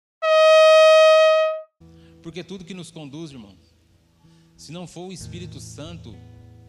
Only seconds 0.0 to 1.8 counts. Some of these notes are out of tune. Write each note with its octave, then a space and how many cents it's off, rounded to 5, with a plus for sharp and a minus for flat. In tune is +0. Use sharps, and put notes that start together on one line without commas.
D#5 +25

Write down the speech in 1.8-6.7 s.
Porque tudo que nos conduz, irmão, se não for o Espírito Santo,